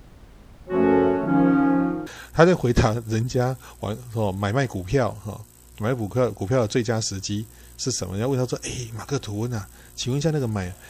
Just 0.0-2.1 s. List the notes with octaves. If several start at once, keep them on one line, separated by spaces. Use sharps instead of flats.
F#2 F3 A3 C#4 F#4
D#3 F3 C#4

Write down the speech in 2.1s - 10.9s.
他在回答人家玩哦买卖股票哈，买股票股票的最佳时机。是什么？要问他说：“哎，马克吐温啊，请问一下那个买